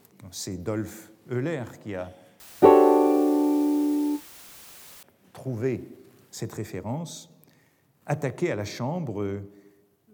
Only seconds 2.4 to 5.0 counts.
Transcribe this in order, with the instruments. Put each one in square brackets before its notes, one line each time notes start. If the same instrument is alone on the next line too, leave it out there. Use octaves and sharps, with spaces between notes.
[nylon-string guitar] D4 F#4 G4 A4 C5 C#5